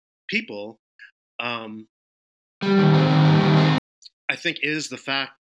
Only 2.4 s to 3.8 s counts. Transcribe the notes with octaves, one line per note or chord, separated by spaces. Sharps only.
G3
D#3
C4
D#3
G3
D#3
C4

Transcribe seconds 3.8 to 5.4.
I think is the fact